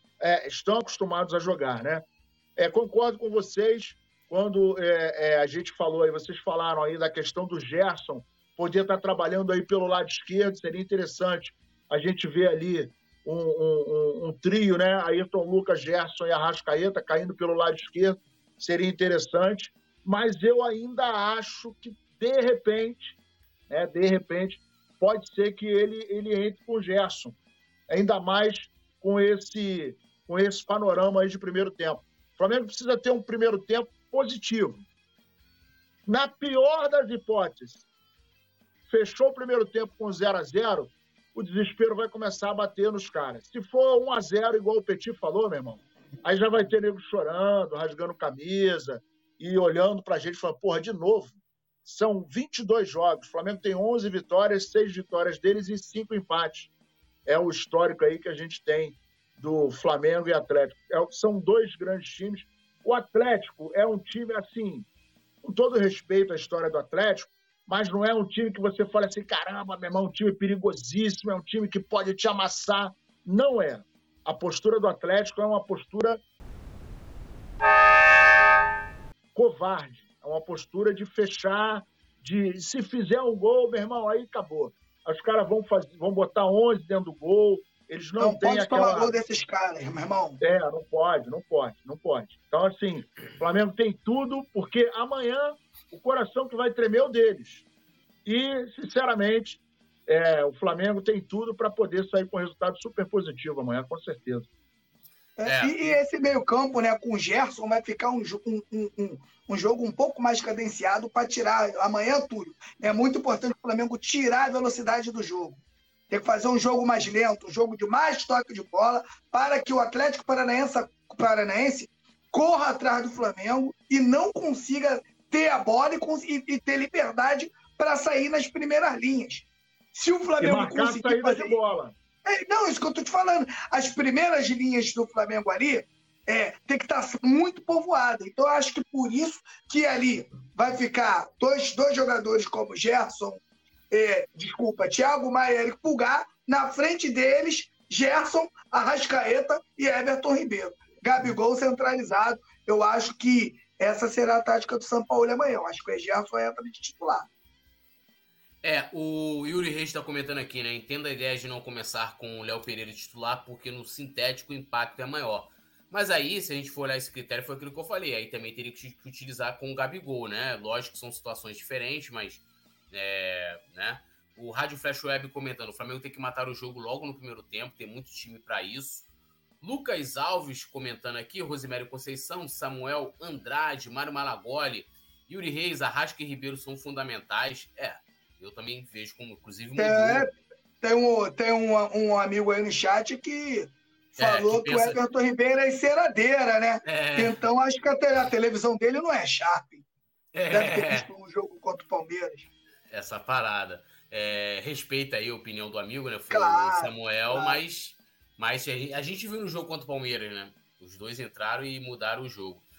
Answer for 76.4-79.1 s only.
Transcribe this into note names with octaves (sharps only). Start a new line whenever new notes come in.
G#4 C#5 D#5 G5 A5